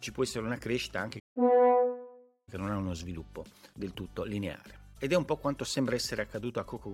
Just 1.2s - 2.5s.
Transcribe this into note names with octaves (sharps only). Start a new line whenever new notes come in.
B3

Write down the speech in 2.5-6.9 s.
che non ha uno sviluppo del tutto lineare. Ed è un po' quanto sembra essere accaduto a Coco